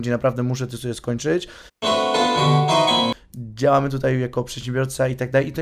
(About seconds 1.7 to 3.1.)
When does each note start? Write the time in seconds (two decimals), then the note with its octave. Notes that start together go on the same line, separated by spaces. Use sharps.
1.82 A3 C4 D4 F#4 B4
2.14 B3 D4 F4 A4 B4
2.35 B2 D3 F#4 G4
2.68 D#4 E4 F#4 B4 C5 D#5
2.87 A#2 C4 G#5 B5 C#6